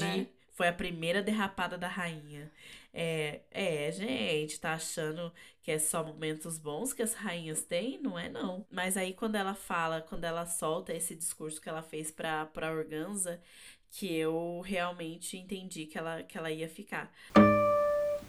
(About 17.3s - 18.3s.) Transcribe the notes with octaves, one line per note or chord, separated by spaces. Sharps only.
G#2 D5